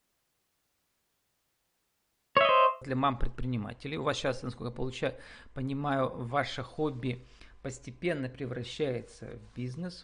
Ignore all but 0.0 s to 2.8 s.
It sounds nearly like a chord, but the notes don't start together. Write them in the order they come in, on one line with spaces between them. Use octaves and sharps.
C#5 E5 D#5 C5